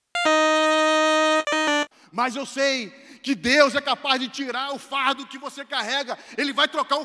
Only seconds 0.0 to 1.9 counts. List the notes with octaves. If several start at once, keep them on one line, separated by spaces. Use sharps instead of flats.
F5
D#4 D#5
D5
D#4 D#5
D4 D5